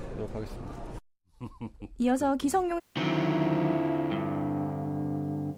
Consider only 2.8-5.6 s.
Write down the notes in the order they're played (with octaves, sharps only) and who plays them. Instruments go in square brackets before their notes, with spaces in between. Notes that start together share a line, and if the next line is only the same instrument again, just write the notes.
[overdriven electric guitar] D3 C4 [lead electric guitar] D#3 F#3 [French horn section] E4 F4
[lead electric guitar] G2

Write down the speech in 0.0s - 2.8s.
노력하겠습니다. 이어서 기성용